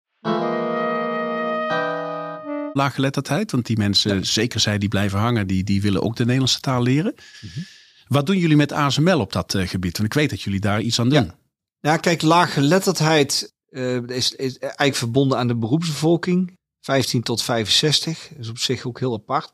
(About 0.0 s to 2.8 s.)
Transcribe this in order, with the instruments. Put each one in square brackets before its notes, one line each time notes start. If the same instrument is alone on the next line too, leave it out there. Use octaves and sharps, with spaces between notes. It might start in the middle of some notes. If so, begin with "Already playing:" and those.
[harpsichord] E3 F3 G#3 [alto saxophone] A3
[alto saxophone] A#3 [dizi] D#5
[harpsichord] E3 D4 G5
[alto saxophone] D4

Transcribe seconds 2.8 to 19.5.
laaggeletterdheid. Want die mensen, ja. zeker zij die blijven hangen, die, die willen ook de Nederlandse taal leren. Mm -hmm. Wat doen jullie met ASML op dat uh, gebied? Want ik weet dat jullie daar iets aan doen. Ja, ja kijk, laaggeletterdheid uh, is, is eigenlijk verbonden aan de beroepsbevolking. 15 tot 65 is op zich ook heel apart.